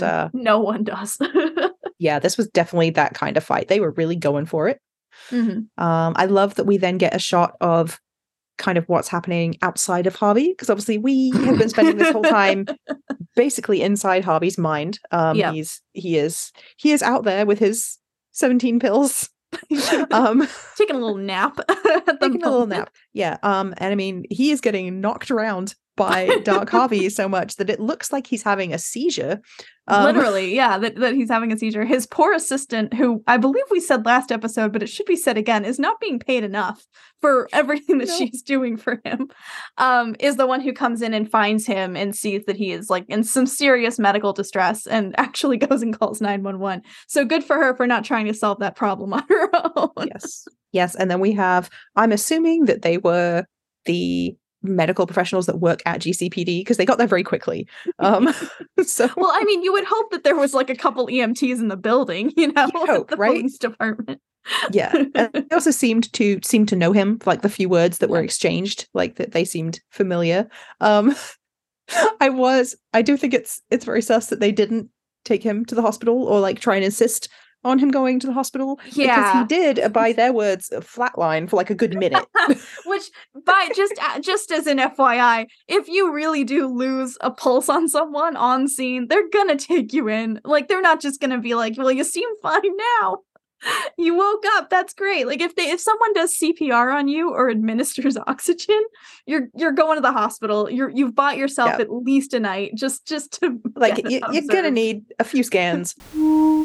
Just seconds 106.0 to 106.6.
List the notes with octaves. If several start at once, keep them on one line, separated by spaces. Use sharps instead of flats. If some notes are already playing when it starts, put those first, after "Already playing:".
D#4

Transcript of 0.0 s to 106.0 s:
uh, no one does. Yeah this was definitely that kind of fight. They were really going for it. Mm-hmm. um i love that we then get a shot of kind of what's happening outside of harvey because obviously we have been spending this whole time basically inside harvey's mind. Um yep. he's he is he is out there with his 17 pills um taking a little nap taking a little nap yeah um and i mean he is getting knocked around by dark harvey so much that it looks like he's having a seizure um, Literally, yeah, that, that he's having a seizure. His poor assistant, who I believe we said last episode, but it should be said again, is not being paid enough for everything that no. she's doing for him, um, is the one who comes in and finds him and sees that he is like in some serious medical distress and actually goes and calls 911. So good for her for not trying to solve that problem on her own. Yes. Yes. And then we have, I'm assuming that they were the medical professionals that work at GCPD because they got there very quickly. Um, so, well, I mean, you would hope that there was like a couple EMTs in the building, you know, you hope, the right? police department. yeah, and they also seemed to seem to know him, like the few words that were exchanged, like that they seemed familiar. Um, I was, I do think it's it's very sus that they didn't take him to the hospital or like try and insist on him going to the hospital. Yeah. Because he did, by their words, flatline for like a good minute. Which, by just uh, just as an FYI, if you really do lose a pulse on someone on scene, they're gonna take you in. Like they're not just gonna be like, "Well, you seem fine now." you woke up that's great like if they if someone does cpr on you or administers oxygen you're you're going to the hospital you're you've bought yourself yeah. at least a night just just to like you, are gonna need a few scans